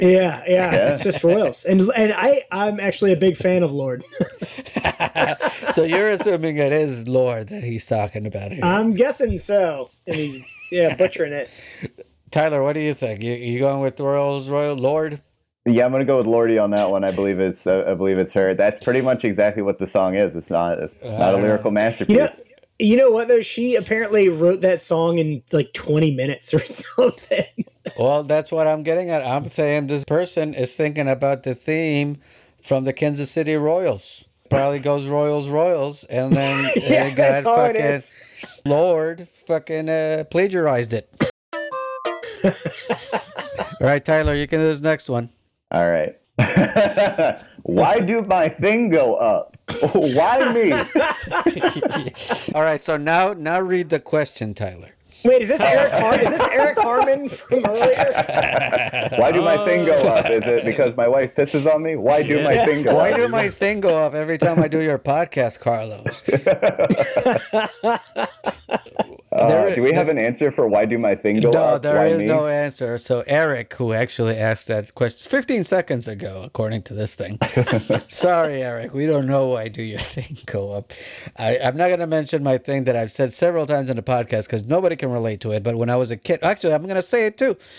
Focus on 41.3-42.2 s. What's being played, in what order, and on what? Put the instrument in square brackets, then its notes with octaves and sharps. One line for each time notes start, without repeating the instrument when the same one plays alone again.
[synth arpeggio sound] E4 [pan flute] D5
[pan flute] C5 [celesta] C6 D6
[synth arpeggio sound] F4 A#4 D#5 [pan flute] E5